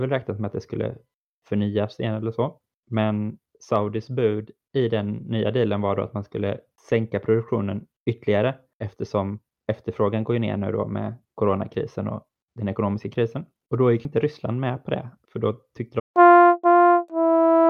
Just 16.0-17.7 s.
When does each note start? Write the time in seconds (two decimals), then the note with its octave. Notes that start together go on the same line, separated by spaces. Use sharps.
16.18 F4
16.65 F4
17.12 E4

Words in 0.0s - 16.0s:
väl räknat med att det skulle förnyas igen eller så. Men Saudis bud i den nya dealen var då att man skulle sänka produktionen ytterligare eftersom efterfrågan går ju ner nu då med coronakrisen och den ekonomiska krisen. Och då gick inte Ryssland med på det, för då tyckte